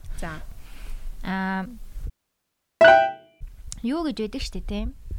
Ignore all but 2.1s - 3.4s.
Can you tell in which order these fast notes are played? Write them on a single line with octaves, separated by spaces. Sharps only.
E5 F#6 G5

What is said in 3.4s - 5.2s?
юу гэж байдаг штэ тийм.